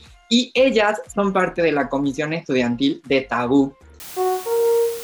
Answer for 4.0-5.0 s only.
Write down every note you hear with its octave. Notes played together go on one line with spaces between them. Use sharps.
F#4
A#4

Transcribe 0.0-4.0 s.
Y ellas son parte de la comisión estudiantil de Tabú.